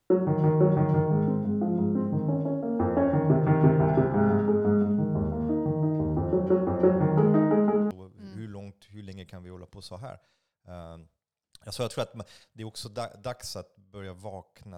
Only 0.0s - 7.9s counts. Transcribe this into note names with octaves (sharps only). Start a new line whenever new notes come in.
F#3
D#3
D#3
F#3
D#3
D#3
G#2
C4
G#2
F3
G#2
C4
D#3
C#4
C#4
A#3
F2
C#4
D#3
C3
D#3
C3
C2
C3
G#2
G#2
G#3
G#2
G#2
D#3
D#2
A#3
D#4
D#3
D#4
D#2
F2
F#3
F#3
F2
F#3
D#3
G#3
D#4
G#3
G#3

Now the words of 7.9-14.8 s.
Mm. hur långt, hur länge kan vi hålla på så här? Um, alltså jag tror att det är också da- dags att börja vakna